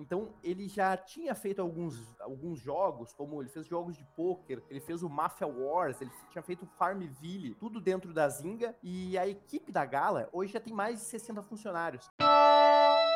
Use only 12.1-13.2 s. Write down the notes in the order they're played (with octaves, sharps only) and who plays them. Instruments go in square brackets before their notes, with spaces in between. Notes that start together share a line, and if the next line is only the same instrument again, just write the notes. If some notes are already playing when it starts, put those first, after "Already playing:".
[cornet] D4 [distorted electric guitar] E5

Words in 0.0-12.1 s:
Então ele já tinha feito alguns, alguns jogos, como ele fez jogos de poker, ele fez o Mafia Wars, ele tinha feito Farmville, tudo dentro da Zynga. E a equipe da Gala hoje já tem mais de 60 funcionários.